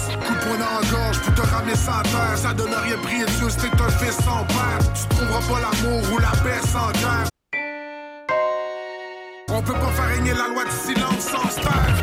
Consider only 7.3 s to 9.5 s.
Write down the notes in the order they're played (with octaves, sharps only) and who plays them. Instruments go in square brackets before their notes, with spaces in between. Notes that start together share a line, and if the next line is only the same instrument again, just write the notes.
[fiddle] D4 [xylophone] B6 [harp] D7
[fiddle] F#4 A#5 [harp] C5 [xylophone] D#5 C7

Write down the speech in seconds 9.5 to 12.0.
On peut pas faire régner la loi du silence sans se taire.